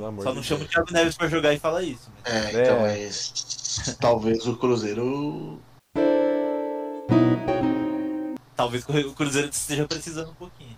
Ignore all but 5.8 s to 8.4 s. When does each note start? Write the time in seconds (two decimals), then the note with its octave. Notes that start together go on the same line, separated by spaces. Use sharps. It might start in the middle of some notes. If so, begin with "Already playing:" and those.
5.96 D4 E4 A4 A#4 C5 D5
7.09 B2 F#3 B3 D#4 E4
7.48 F#4 G#4 C#5 G5
7.61 C4 D#4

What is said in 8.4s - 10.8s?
Talvez o Cruzeiro esteja precisando um pouquinho.